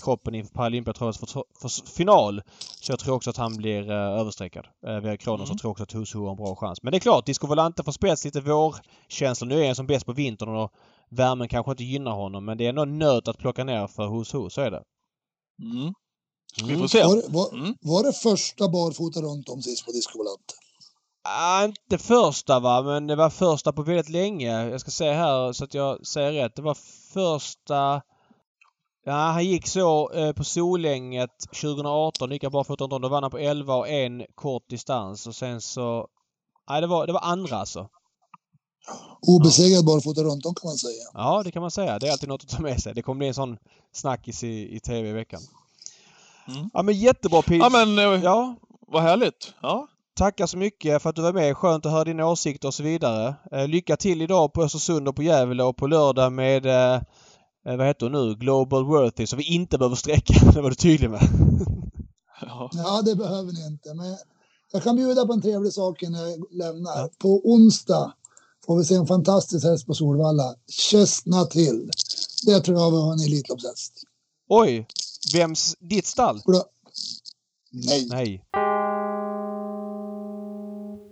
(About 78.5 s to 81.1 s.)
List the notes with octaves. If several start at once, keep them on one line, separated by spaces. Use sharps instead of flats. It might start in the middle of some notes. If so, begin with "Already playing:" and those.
G#3 G4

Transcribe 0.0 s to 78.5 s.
kroppen inför Paralympiatravets för, för, final. Så jag tror också att han blir eh, överstreckad. Eh, via Kronos mm. och tror också att Husu har en bra chans. Men det är klart, Disco Volante får spets lite vårkänsla. Nu är han som bäst på vintern och värmen kanske inte gynnar honom men det är ändå nöt att plocka ner för Husu, så är det. Mm. Mm. Vi får se. Var, var, mm. var det första barfota runt om sist på Disco Volante? Ah, inte första va, men det var första på väldigt länge. Jag ska säga här så att jag säger rätt. Det var första... Ja, han gick så eh, på Solänget 2018. Gick han bara för Då vann han på 11 och en kort distans och sen så... Nej, det var, det var andra alltså. Obesegrad barfota runt om kan man säga. Ja, det kan man säga. Det är alltid något att ta med sig. Det kommer bli en sån snackis i, i TV i veckan. Mm. Ja men jättebra Pete. Ja men, eh, Ja, vad härligt. Ja. Tackar så mycket för att du var med. Skönt att höra dina åsikter och så vidare. Eh, lycka till idag på Östersund och på Gävle och på lördag med eh, eh, vad heter hon nu? Global Worthy så vi inte behöver sträcka. Det var du tydlig med. ja. Ja, det behöver ni inte. Men jag kan bjuda på en trevlig sak innan jag lämnar. På onsdag får vi se en fantastisk häst på Solvalla. Chestnut Hill. Det tror jag var en Elitloppshäst. Oj! Vems... Ditt stall? Nej. Nej.